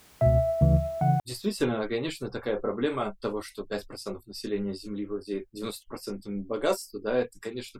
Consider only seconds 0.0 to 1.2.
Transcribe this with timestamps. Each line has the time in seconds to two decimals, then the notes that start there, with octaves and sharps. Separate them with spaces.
0.21 C#2 B2 E5
0.61 D2 C#3 E3
1.01 C#3 E3 F#5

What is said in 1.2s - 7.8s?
Действительно, конечно, такая проблема того, что 5% населения Земли владеет 90% богатства, да, это, конечно,